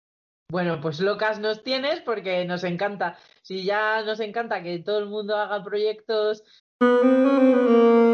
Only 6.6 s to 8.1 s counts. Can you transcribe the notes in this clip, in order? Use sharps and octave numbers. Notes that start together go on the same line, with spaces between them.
B3
C4
C#4
C4
B3
A#3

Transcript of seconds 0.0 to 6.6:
Bueno, pues locas nos tienes porque nos encanta. Si ya nos encanta que todo el mundo haga proyectos